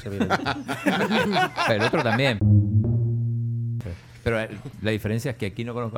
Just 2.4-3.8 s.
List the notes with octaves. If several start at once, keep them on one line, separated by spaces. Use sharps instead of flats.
G#2
G2
A2
A#2